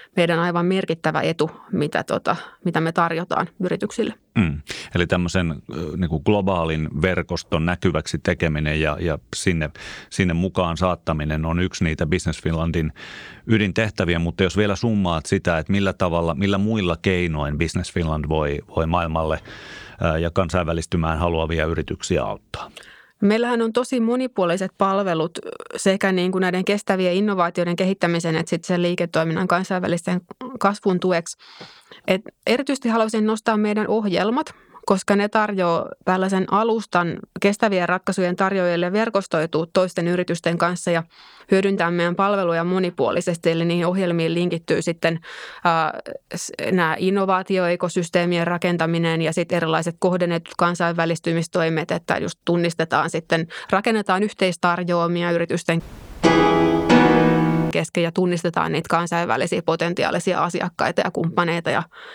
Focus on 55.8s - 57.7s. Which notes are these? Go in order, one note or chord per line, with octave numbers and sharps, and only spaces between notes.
F2 E3 E4 G#4
E3 A#3 B3 D#4 F#4 B4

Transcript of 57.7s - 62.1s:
kesken ja tunnistetaan niitä kansainvälisiä potentiaalisia asiakkaita ja kumppaneita ja